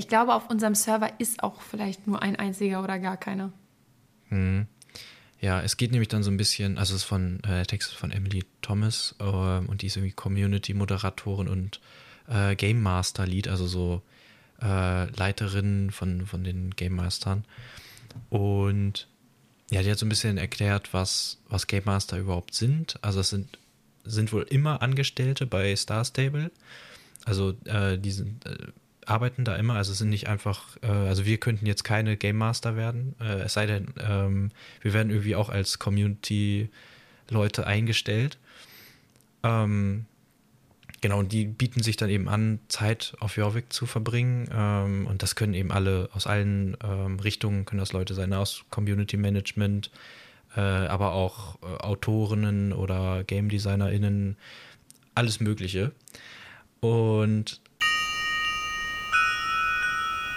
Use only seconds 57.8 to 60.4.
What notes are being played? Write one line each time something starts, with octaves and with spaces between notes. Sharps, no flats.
D#6 A#6 D7 F7 F#7
F7
E6 F#6 D#7
F#6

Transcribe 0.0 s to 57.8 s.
Ich glaube, auf unserem Server ist auch vielleicht nur ein einziger oder gar keiner. Hm. Ja, es geht nämlich dann so ein bisschen, also es ist von, äh, der Text ist von Emily Thomas ähm, und die ist irgendwie Community-Moderatorin und äh, Game Master Lead, also so äh, Leiterin von, von den Game Mastern. Und ja, die hat so ein bisschen erklärt, was, was Game Master überhaupt sind. Also es sind, sind wohl immer Angestellte bei Star Stable. Also äh, die sind, äh, arbeiten da immer, also es sind nicht einfach, äh, also wir könnten jetzt keine Game Master werden, äh, es sei denn, ähm, wir werden irgendwie auch als Community-Leute eingestellt. Ähm, genau, und die bieten sich dann eben an, Zeit auf Jorvik zu verbringen. Ähm, und das können eben alle aus allen ähm, Richtungen, können das Leute sein, aus Community Management, äh, aber auch äh, Autorinnen oder Game DesignerInnen, alles Mögliche. Und